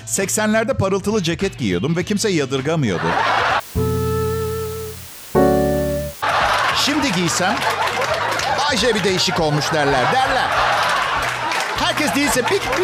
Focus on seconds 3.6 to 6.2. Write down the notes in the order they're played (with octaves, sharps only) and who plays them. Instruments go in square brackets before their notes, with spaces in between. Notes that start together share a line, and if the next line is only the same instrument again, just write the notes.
[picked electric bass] F2 B2 [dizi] A4
[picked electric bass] D2 F#3 A3 [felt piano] C#4 F#4 A4 [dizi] D5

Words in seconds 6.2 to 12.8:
Şimdi giysem Ayşe bir değişik olmuş derler. Derler. Herkes değilse bir,